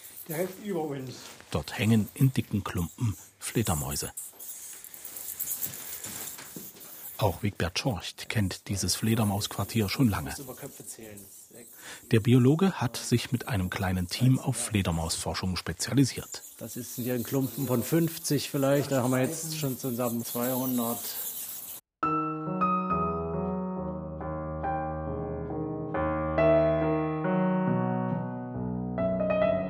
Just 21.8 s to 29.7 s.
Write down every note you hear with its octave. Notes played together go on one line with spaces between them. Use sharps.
D#3 E6
F#3
D#6
E2 D#6
F#3
D#2
D#2
D#2 G5
E1
D#3
D#2
D#3 E5
D#3
F#3
B2
B2
B1
F#2 E5
D#5
D#5
G1 E5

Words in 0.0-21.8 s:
Direkt über uns. Dort hängen in dicken Klumpen Fledermäuse. Auch Wigbert Schorcht kennt dieses Fledermausquartier schon lange. Der Biologe hat sich mit einem kleinen Team auf Fledermausforschung spezialisiert. Das ist hier ein Klumpen von 50 vielleicht. Da haben wir jetzt schon zusammen 200,